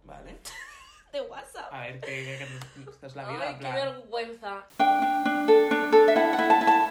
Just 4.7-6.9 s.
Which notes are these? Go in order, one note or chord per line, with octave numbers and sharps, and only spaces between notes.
D4 G5
D4
D4
A4
D4
A4
E5
E4 F#5
F#5
E4
A5
E4
A5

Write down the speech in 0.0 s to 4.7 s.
Vale. de WhatsApp. A ver, que, que, que- es la vida. Ay, en qué plan. vergüenza.